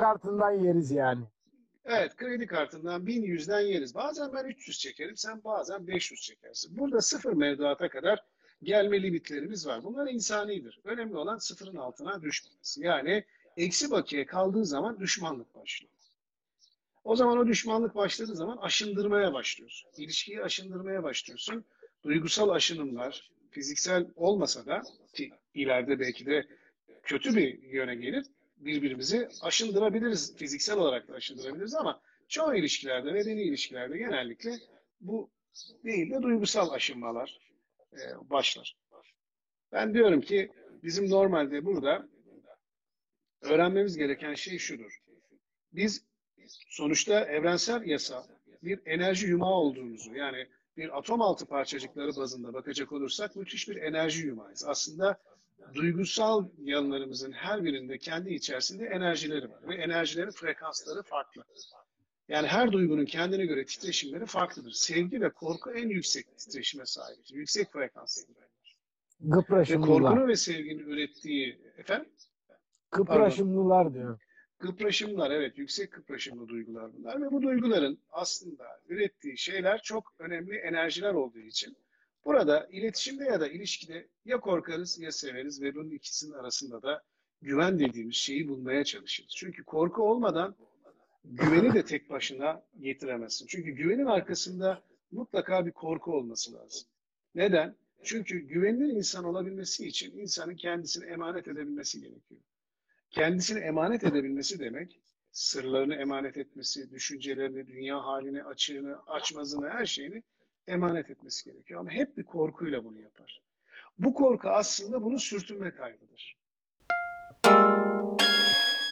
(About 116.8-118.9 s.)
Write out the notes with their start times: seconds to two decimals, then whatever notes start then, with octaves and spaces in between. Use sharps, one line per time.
116.90 F5
117.44 G3 G#3 A#3 F4 E6
118.19 F5 G#6